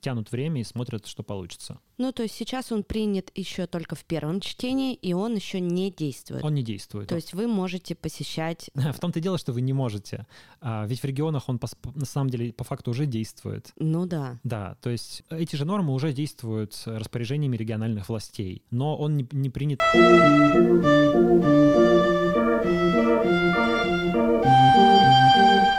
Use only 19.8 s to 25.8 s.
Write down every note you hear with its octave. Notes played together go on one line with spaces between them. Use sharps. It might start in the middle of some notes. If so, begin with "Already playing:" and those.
Already playing: E5
F3 A#3 F4
D3
F3 A#3 F4
D3 D5
F3 A#3 F4
D3 D5
F3 A#3 F4
F3
A#3 E4 A#4 D5
F3 E5
A#3 E4 A#4 D5
F3 F5
A#3 E4 A#4 D5
F3
A#3 E4 A#4 D5
C3 G5
G3 A#3
C3
G3 A#3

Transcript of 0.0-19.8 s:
тянут время и смотрят, что получится. Ну, то есть сейчас он принят еще только в первом чтении, и он еще не действует. Он не действует. То есть вы можете посещать... В том-то и дело, что вы не можете. А, ведь в регионах он на самом деле по факту уже действует. Ну да. Да, то есть эти же нормы уже действуют распоряжениями региональных властей, но он не принят